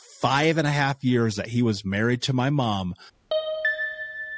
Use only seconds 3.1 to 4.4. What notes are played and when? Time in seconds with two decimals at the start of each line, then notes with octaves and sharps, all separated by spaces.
3.31 D#5
3.65 A6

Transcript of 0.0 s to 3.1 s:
five and a half years that he was married to my mom.